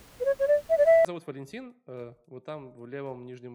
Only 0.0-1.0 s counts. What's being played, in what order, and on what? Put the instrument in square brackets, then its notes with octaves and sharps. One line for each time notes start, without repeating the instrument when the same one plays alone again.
[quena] B4
C#5
C#5
D5
E5
D5
E5